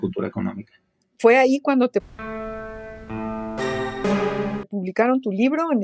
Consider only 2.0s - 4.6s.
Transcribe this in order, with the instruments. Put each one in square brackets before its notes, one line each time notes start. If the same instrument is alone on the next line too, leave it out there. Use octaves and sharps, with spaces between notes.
[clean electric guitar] A3
A2
[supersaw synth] C3 G4 A#6
[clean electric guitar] C#2 [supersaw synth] G3 G#3 G#4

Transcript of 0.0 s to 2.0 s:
de Cultura Económica. ¿Fue ahí cuando te